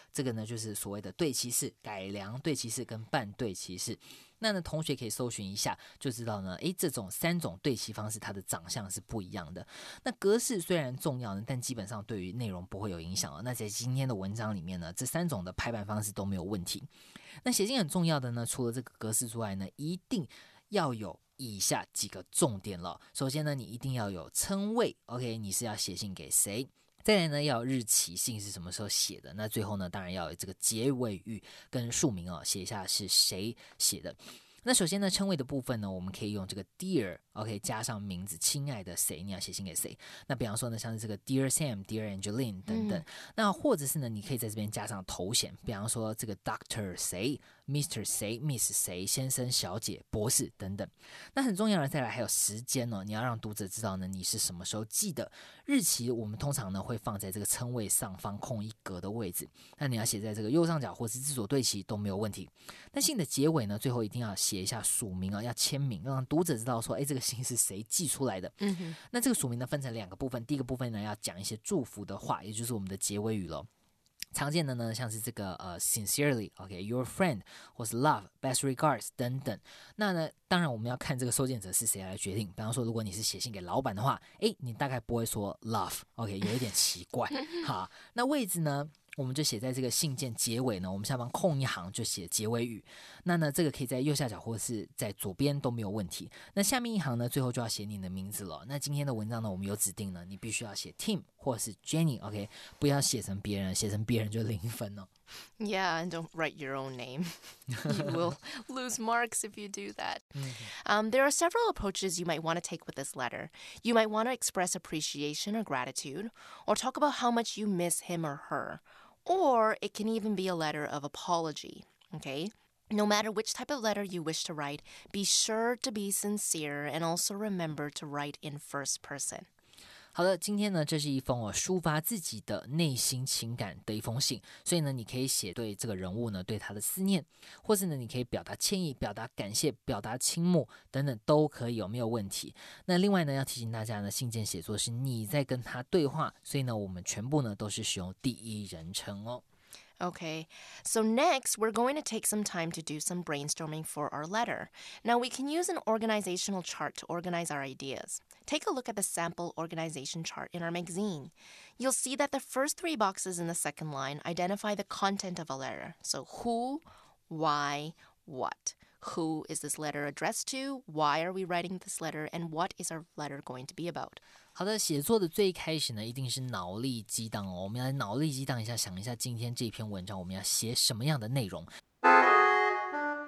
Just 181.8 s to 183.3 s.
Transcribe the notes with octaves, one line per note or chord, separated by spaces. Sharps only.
C4 F4 G#4 A4 B4 A5
F#4 G#4 D#5
D4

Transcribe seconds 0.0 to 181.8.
这个呢就是所谓的对齐式、改良对齐式跟半对齐式。那呢，同学可以搜寻一下，就知道呢，诶，这种三种对齐方式，它的长相是不一样的。那格式虽然重要呢，但基本上对于内容不会有影响哦。那在今天的文章里面呢，这三种的排版方式都没有问题。那写信很重要的呢，除了这个格式之外呢，一定要有以下几个重点了。首先呢，你一定要有称谓，OK，你是要写信给谁？再来呢，要日期，信是什么时候写的？那最后呢，当然要有这个结尾语跟署名哦，写一下是谁写的。那首先呢，称谓的部分呢，我们可以用这个 Dear dear，OK，加上名字，亲爱的谁，你要写信给谁。那比方说呢，像是这个 Dear Sam、Dear Angeline 等等。那或者是呢，你可以在这边加上头衔，比方说这个 Doctor 谁、Mr 谁、Miss 谁、先生、小姐、博士等等。那很重要的再来还有时间哦，你要让读者知道呢，你是什么时候寄的日期。我们通常呢会放在这个称谓上方空一格的位置。那你要写在这个右上角或是字左对齐都没有问题。那信的结尾呢，最后一定要写一下署名啊，要签名，让读者知道说，哎，这个信是谁寄出来的。嗯哼。那这个署名呢分成两个部分，第一个部分呢要讲一些祝福的话，也就是我们的结尾语喽。常见的呢，像是这个呃，sincerely，OK，your friend，或是 love，best regards 等等。那呢，当然我们要看这个收件者是谁来决定。比方说，如果你是写信给老板的话，诶，你大概不会说 love，OK，有一点奇怪。好，那位置呢？我们就写在这个信件结尾呢，我们下方空一行就写结尾语。那呢，这个可以在右下角或者是在左边都没有问题。那下面一行呢，最后就要写你的名字了。那今天的文章呢，我们有指定呢，你必须要写 Tim 或是 Jenny，OK，不要写成别人，写成别人就零分哦。Yeah, and don't write your own name. you will lose marks if you do that. Um, there are several approaches you might want to take with this letter. You might want to express appreciation or gratitude, or talk about how much you miss him or her or it can even be a letter of apology. Okay? No matter which type of letter you wish to write, be sure to be sincere and also remember to write in first person. 好的，今天呢，这是一封哦抒发自己的内心情感的一封信，所以呢，你可以写对这个人物呢对他的思念，或是呢，你可以表达歉意、表达感谢、表达倾慕等等都可以，有没有问题？那另外呢，要提醒大家呢，信件写作是你在跟他对话，所以呢，我们全部呢都是使用第一人称哦。Okay, so next we're going to take some time to do some brainstorming for our letter. Now we can use an organizational chart to organize our ideas. Take a look at the sample organization chart in our magazine. You'll see that the first three boxes in the second line identify the content of a letter. So who, why, what. Who is this letter addressed to? Why are we writing this letter? And what is our letter going to be about? 好的，写作的最开始呢，一定是脑力激荡哦。我们要脑力激荡一下，想一下今天这篇文章我们要写什么样的内容。